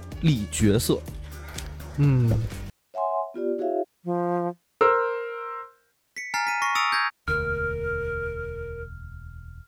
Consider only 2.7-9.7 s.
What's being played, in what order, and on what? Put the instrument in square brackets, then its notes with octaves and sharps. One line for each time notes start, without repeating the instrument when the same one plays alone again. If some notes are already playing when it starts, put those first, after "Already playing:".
[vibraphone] C#5 E5 F#5 G#5 C6
B3 F4 G4 D5
E4 F#4 G#4 C#5 E5 F5
[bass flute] F3
[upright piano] A#4 C5 E6
[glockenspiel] B6 C#7
G#5 A#5 F6 A6 C7
B6 D#7
C#6 A#6 C7
D#6 E6 A6 C#7 D7 F7
G6 G#6 A#6
[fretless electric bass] E1 D2 [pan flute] A#4 [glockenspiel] F6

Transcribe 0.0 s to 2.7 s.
力角色。嗯，